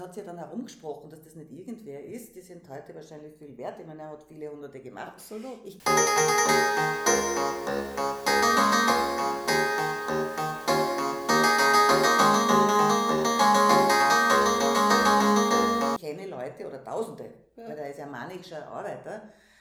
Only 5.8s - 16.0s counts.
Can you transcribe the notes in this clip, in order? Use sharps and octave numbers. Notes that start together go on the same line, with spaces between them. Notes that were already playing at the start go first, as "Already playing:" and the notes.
D#2 G#4
A#4
G#4
D#3 A#4
G#4
A#4
D#2 D#4 G#4
D#3
C#2 F4 A#4
C#3
C#2
C#3
C#2 D#4 G#4
A#3 D#4
C#3 G#3 C#4
A#3 D#4
C#2 C#4 F4
C#3
D#2 D#4 G#4
D#3
D#2
D#3
D#2 C#4 F4
C#3
D#2 A#3 D#4
D#4 G#4
C#3 D#4 G#4
D#4 G#4
D#2 C#4 F4
A#3 D#4
D#3 G#3 C#4
A#3
D#2 G#3
G#3
D#3
A#3
D#2
A#3
C#3 G#3 C#4
G#3 C#4
D#2 C#4 F4
D#4 G#4
C#3
A#3 D#4
C#2 G#3 C#4
A#3
C#3 A#3
G#3 C#4
C#2 A#3 D#4
G#3 C#4
C#3 G#3
A#3
C#2 A#3
C#3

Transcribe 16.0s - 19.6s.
kenne Leute oder Tausende, ja. weil er ist ja manischer Arbeiter.